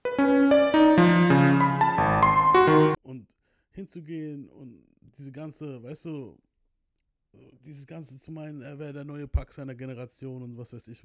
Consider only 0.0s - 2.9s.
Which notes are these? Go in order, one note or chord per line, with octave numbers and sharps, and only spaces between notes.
B4
C#4
D5
D#4
F3
C#3
B5
A5
G#1
C6
F#4
D#3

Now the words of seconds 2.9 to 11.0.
Und hinzugehen und diese ganze, weißt du, dieses Ganze zu meinen, er wäre der neue Pack seiner Generation und was weiß ich